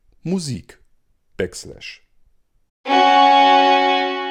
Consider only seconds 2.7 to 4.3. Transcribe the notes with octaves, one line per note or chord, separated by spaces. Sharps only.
C#4 F#4